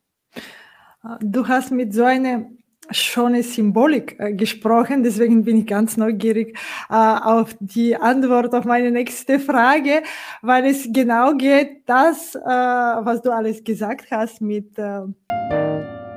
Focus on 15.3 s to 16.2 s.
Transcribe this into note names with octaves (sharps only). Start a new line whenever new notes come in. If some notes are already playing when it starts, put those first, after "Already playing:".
Already playing: F5
D#3 D5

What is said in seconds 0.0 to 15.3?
Du hast mit so einer schönen Symbolik äh, gesprochen, deswegen bin ich ganz neugierig äh, auf die Antwort auf meine nächste Frage, weil es genau geht, das, äh, was du alles gesagt hast mit äh,